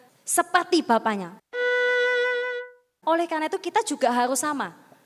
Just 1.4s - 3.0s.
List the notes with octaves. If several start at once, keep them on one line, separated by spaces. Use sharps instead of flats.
B4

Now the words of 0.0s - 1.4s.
seperti bapaknya.